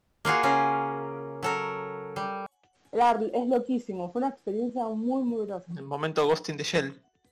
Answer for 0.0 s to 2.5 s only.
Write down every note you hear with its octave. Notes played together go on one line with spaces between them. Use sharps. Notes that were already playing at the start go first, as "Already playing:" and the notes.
A#3 F4 F#4 G#4
C#3 C#4 G#4 A#4
F#3 A4 A#4
G3